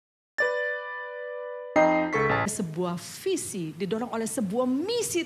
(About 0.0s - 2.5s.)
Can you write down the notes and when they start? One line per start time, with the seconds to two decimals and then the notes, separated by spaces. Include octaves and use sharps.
0.38 B4 D5 A6
1.76 F2 D#4 D#5 G5 C7
2.13 C#2 A4 C#6 B6
2.29 A1 A5